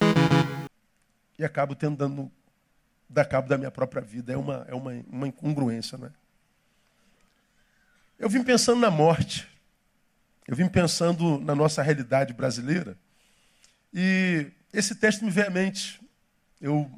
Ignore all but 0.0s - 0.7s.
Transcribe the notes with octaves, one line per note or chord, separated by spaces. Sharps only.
E3 G#3
C#3 E3
C#3 E3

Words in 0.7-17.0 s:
E acabo tentando dar cabo da minha própria vida. É uma, é uma, uma incongruência, né? Eu vim pensando na morte. Eu vim pensando na nossa realidade brasileira. E esse texto me veio à mente. Eu,